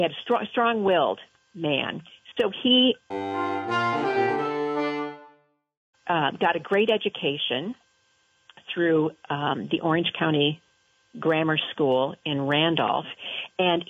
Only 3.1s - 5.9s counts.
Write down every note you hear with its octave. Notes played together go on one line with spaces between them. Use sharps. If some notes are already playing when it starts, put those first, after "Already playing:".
Already playing: G2
F4
A#2 F4
D3
C3 G4
A#2
D3
D3 A4
D4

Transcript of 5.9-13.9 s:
uh, got a great education through um, the Orange County Grammar School in Randolph, and